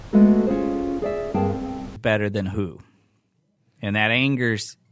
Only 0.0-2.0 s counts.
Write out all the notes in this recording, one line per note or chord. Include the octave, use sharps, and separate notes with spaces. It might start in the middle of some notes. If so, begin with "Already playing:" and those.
G#3 A3 B3 F#4 A4
C#4 F4 G#4 C5
G#4 D5 E5
G2 A#3 C4 G#4 G5 A5
C4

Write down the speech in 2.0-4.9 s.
better than who. And that angers